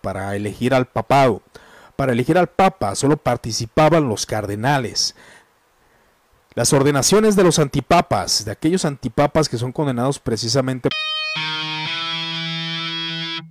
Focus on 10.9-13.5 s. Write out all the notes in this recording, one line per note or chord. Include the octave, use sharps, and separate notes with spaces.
D#5
D#3
E3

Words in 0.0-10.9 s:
para elegir al papado. Para elegir al Papa solo participaban los cardenales. Las ordenaciones de los antipapas, de aquellos antipapas que son condenados precisamente